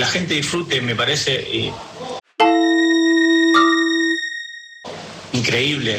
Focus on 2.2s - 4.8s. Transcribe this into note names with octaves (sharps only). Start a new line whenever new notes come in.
E4 A4 F5 A5 A#6
D6 D#6 F6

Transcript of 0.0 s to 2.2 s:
la gente disfrute me parece eh,